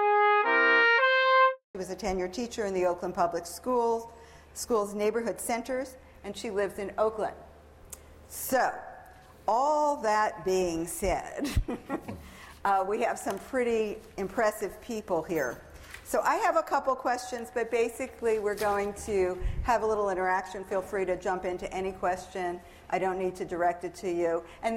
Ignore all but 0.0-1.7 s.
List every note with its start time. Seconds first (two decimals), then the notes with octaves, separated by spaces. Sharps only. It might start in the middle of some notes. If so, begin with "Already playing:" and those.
Already playing: G#4
0.43 C4 E4 G4 A#4
0.98 C5